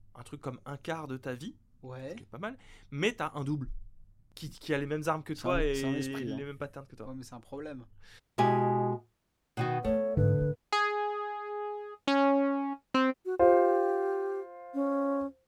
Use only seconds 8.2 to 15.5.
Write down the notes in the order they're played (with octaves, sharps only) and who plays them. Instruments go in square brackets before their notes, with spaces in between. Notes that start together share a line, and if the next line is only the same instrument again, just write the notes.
[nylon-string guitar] B2 G#3 E4 G4 G#5
B2 D#3 F#4
[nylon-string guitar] A3 [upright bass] B3 F4 [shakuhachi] C#5
[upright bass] G#2 C4 [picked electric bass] D3 [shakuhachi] B4
[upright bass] G#1 D#3
[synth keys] G#4
C#4
C4
[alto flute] F#4
[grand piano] F4 C5 [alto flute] G4
[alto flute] C#4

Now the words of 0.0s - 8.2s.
un truc comme un quart de ta vie, Ouais. ce qui est pas mal, mais t'as un double. Qui, qui a les mêmes armes que toi un- et esprit, hein. les mêmes patterns que toi. Ouais, mais c'est un problème.